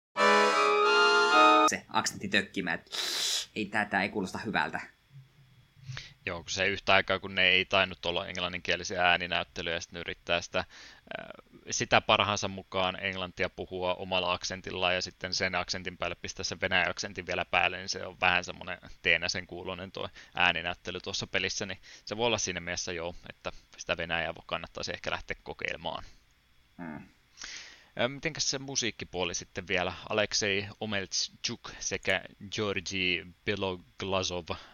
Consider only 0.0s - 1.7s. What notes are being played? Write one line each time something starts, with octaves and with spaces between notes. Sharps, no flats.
G#3 C#4 D#4 B4 D5 E5
G#4 D6 D#6
A#3 F4 A5 F6
D#4 A4 F#5 D#6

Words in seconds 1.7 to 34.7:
se aksentti tökkimään, että ei tämä ei kuulosta hyvältä. Joo, kun se yhtä aikaa, kun ne ei tainnut olla englanninkielisiä ääninäyttelyjä, ja sitten yrittää sitä, sitä parhaansa mukaan englantia puhua omalla aksentilla, ja sitten sen aksentin päälle pistää sen venäjän aksentin vielä päälle, niin se on vähän semmoinen teenäsen kuulonen tuo ääninäyttely tuossa pelissä, niin se voi olla siinä mielessä jo, että sitä venäjää kannattaisi ehkä lähteä kokeilemaan. Hmm. Mitenkäs se musiikkipuoli sitten vielä? Aleksei Omelchuk sekä Georgi Beloglazov,